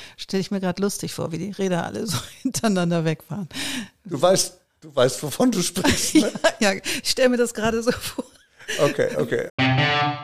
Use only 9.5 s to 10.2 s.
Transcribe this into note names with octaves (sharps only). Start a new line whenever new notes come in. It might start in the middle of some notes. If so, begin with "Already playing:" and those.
C3
D3